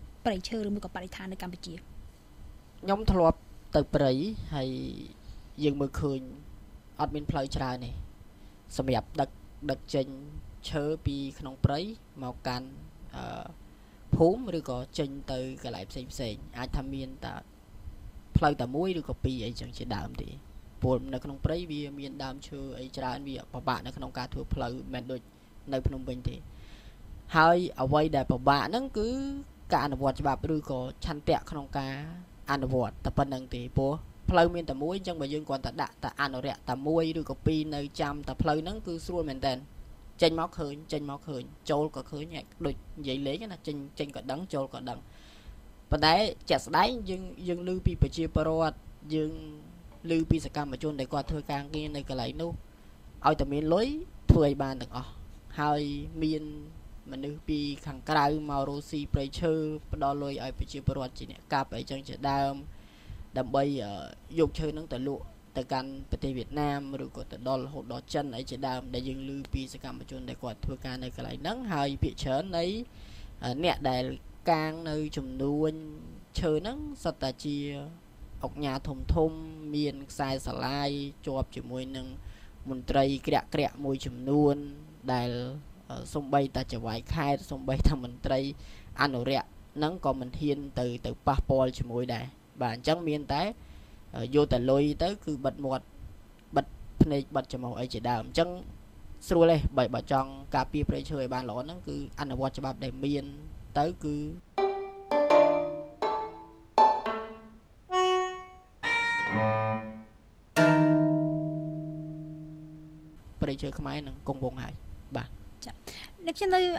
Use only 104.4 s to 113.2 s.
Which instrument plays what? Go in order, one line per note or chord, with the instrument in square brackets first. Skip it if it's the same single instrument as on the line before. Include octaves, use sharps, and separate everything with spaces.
[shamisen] G4
D4
D#3 D4 F4
E3 A4
A5
A3
[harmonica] F#4
[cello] A#4
A2
[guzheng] D#3 E3 G4 A#4 A5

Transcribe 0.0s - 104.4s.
ព្រៃឈើឬមួយក៏បរិស្ថាននៅកម្ពុជាខ្ញុំធ្លាប់ទៅព្រៃហើយយើងមើលឃើញអត់មានផ្លូវច្រើនទេសម្រាប់ដឹកដឹកចេញឈើពីក្នុងព្រៃមកកាន់អឺភូមិឬក៏ចេញទៅកន្លែងផ្សេងផ្សេងអាចថាមានតែផ្លូវតែមួយឬក៏ពីរអីចឹងជាដើមទេពលនៅក្នុងព្រៃវាមានដើមឈើអីច្រើនវាពិបាកនៅក្នុងការធ្វើផ្លូវមិនដូចនៅភ្នំពេញទេហើយអ្វីដែលពិបាកហ្នឹងគឺការអនុវត្តច្បាប់ឬក៏ឆន្ទៈក្នុងការអនុវត្តតែប៉ុណ្្នឹងទេព្រោះផ្លូវមានតែមួយអញ្ចឹងបើយើងគ្រាន់តែដាក់តែអនុរិយតែមួយឬក៏ពីរនៅចាំតែផ្លូវហ្នឹងគឺស្រួលមែនតើចេញមកឃើញចេញមកឃើញចូលក៏ឃើញដូចនិយាយលេងណាចេញចេញក៏ដឹងចូលក៏ដឹងប៉ុន្តែជាក់ស្ដែងយើងយើងឮពីប្រជាពលរដ្ឋយើងឮពីសកម្មជនដែលគាត់ធ្វើការងារនៅកន្លែងនោះឲ្យតែមានលុយធ្វើឲ្យបានទាំងអស់ហើយមានមនុស្សពីខាងក្រៅមករស់ស៊ីព្រៃឈើផ្ដល់លុយឲ្យប្រជាពលរដ្ឋជាអ្នកកាប់អីចឹងជាដើមដើម្បីយកឈើនឹងទៅលក់ទៅកាន់ប្រទេសវៀតណាមឬក៏ទៅដល់រហូតដល់ចិនអីជាដើមដែលយើងឮពីសកម្មជនដែលគាត់ធ្វើការនៅកន្លែងហ្នឹងហើយភាគច្រើននៃអ្នកដែលកាងនៅចំនួនឈើហ្នឹងសុទ្ធតែជាអុកញ៉ាធំធំមានខ្សែស្រឡាយជាប់ជាមួយនឹងមន្ត្រីក្រាក់ក្រាក់មួយចំនួនដែលសំបីតាចវាយខេតសំបីថាមន្ត្រីអនុរិយហ្នឹងក៏មិនហ៊ានទៅទៅប៉ះពាល់ជាមួយដែរបាទអញ្ចឹងមានតែយកតែលុយទៅគឺបិទមាត់បិទភ្នែកបិទច្រមុះអីជាដើមអញ្ចឹងស្រួលទេបើបើចង់ការពារប្រៃឈើឲ្យបានល្អហ្នឹងគឺអនុវត្តច្បាប់ដែលមានទៅគឺ